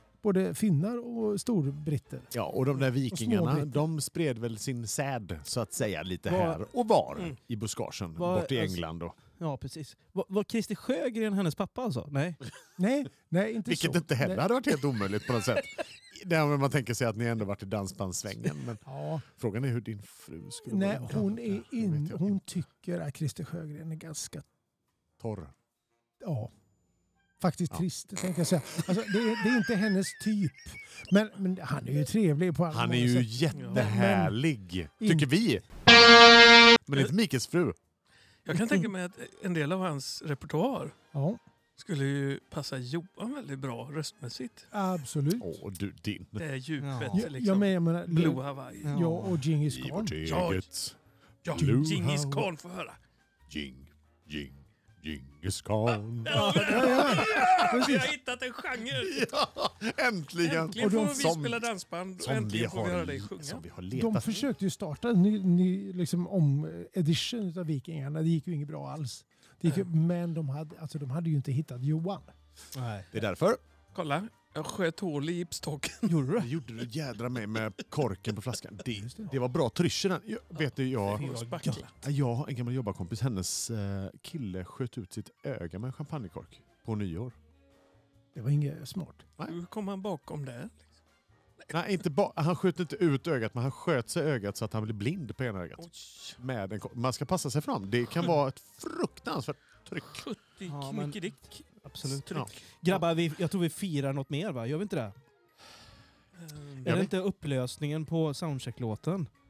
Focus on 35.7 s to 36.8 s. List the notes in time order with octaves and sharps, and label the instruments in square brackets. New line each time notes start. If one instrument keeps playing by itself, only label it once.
[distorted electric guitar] A#3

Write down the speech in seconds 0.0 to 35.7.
både finnar och storbritter. Ja, och de där vikingarna, de spred väl sin säd så att säga lite Var- här och var Mm. i buskagen Var- bort i England. Och, Ja, precis. Var, var Christer Sjögren hennes pappa alltså? Nej. Nej, nej inte vilket så. inte heller Nej. hade varit helt omöjligt på något sätt. Där man tänker sig att ni ändå varit i dansbandssvängen. Men Ja, frågan är hur din fru skulle nej, vara. hon, är in, hon tycker att Christer Sjögren är ganska, Torr. ja, faktiskt Ja. trist tänker jag säga. Alltså, det, är, det är inte hennes typ. Men, men han är ju trevlig på alla Han är ju sätt. jättehärlig, tycker vi.